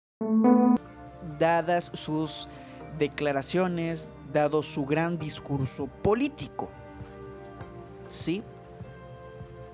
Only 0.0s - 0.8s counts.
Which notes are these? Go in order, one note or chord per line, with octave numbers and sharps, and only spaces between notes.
A3
B3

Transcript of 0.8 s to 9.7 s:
dadas sus declaraciones, dado su gran discurso político. ¿Sí?